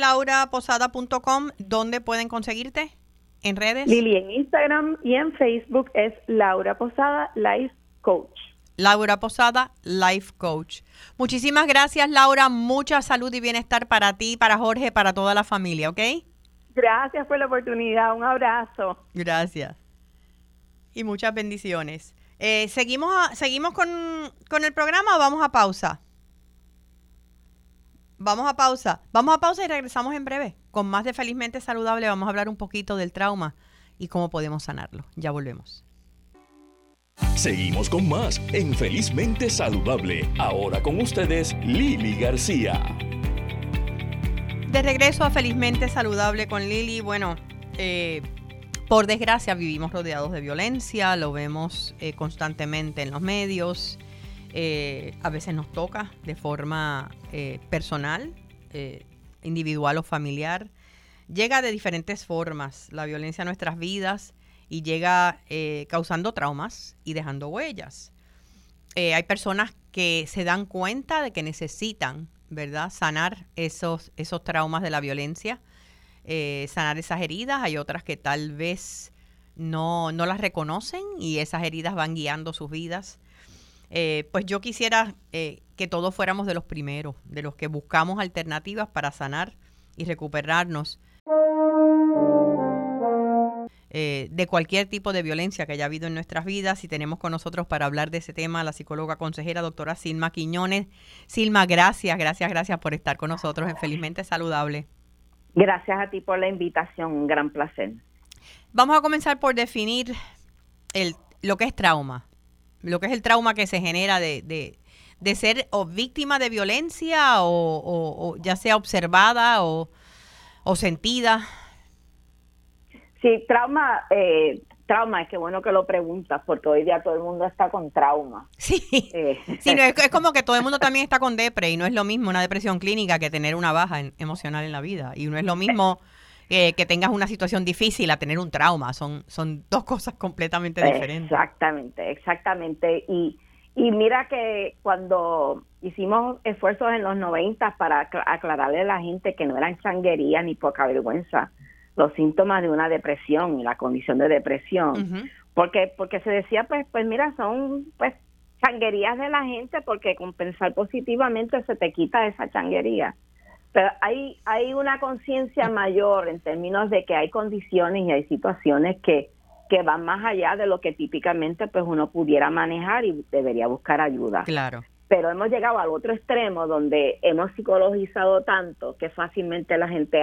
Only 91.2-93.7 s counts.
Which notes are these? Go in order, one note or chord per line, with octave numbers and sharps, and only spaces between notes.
D#4
D#4
D2 D3 G3 D4
C4
A#3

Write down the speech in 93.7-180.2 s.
eh, de cualquier tipo de violencia que haya habido en nuestras vidas. Y tenemos con nosotros para hablar de ese tema la psicóloga consejera, doctora Silma Quiñones. Silma, gracias, gracias, gracias por estar con nosotros en Felizmente Saludable. Gracias a ti por la invitación, un gran placer. Vamos a comenzar por definir el, lo que es trauma, lo que es el trauma que se genera de, de, ser o víctima de violencia o, o ya sea observada o, o sentida. Sí, trauma, eh, trauma, es que bueno que lo preguntas, porque hoy día todo el mundo está con trauma. Sí, eh. sí es, como que todo el mundo también está con depre y no es lo mismo una depresión clínica que tener una baja emocional en la vida. Y no es lo mismo que tengas una situación difícil a tener un trauma. Son, son dos cosas completamente diferentes. Exactamente, exactamente. Y, y mira que cuando hicimos esfuerzos en los 90 para aclararle a la gente que no eran changuería ni poca vergüenza, los síntomas de una depresión y la condición de depresión. Porque porque se decía, pues, pues mira, son pues changuerías de la gente porque con pensar positivamente se te quita esa changuería. Pero hay, hay una conciencia mayor en términos de que hay condiciones y hay situaciones que, que van más allá de lo que típicamente pues uno pudiera manejar y debería buscar ayuda. Claro. Pero hemos llegado al otro extremo donde hemos psicologizado tanto que fácilmente la gente